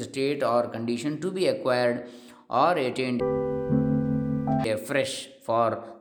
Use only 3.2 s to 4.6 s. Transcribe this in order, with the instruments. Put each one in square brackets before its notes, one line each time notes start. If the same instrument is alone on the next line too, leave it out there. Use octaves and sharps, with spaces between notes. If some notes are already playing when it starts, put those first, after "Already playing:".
Already playing: [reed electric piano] E2 D3 A3 C4 [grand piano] G4 B4
[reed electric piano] E2 D3 A3 C4
[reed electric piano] D3 A3 C4 [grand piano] E5 G5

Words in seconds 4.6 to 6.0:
afresh for